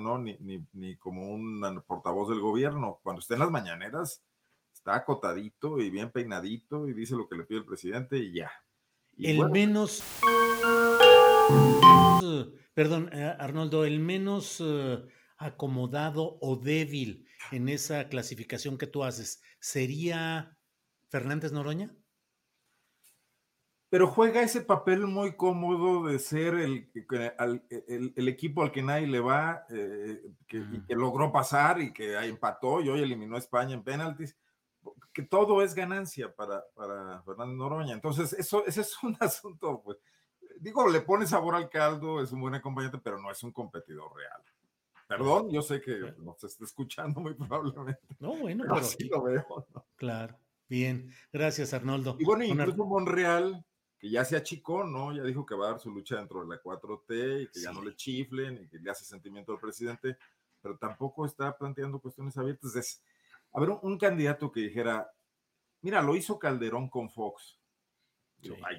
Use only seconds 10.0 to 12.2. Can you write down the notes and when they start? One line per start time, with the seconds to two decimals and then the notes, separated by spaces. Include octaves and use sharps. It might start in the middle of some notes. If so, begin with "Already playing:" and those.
10.23 A#3 C#6 G6
10.63 A#3 F6
11.00 A4 B4 G5 G#5 D6 F7
11.49 C#2 B2
11.83 F2 G4 C6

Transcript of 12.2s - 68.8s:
eh, perdón, eh, Arnoldo, el menos acomodado o débil en esa clasificación que tú haces, ¿sería Fernández Noroña? Pero juega ese papel muy cómodo de ser el, el, equipo al que nadie le va, que, que, logró pasar y que empató y hoy eliminó a España en penaltis, que todo es ganancia para, para Fernández Noroña. Entonces, eso, ese es un asunto, pues, digo, le pone sabor al caldo, es un buen acompañante, pero no es un competidor real. Perdón, yo sé que nos está escuchando muy probablemente. No, bueno, pero, sí lo veo. Claro, bien. Gracias, Arnoldo. Y bueno, incluso Monreal, que ya se achicó, ¿no? Ya dijo que va a dar su lucha dentro de la 4T y que ya no le chiflen y que le hace sentimiento al presidente, pero tampoco está planteando cuestiones abiertas. Es, a ver, un candidato que dijera, mira, lo hizo Calderón con Fox hay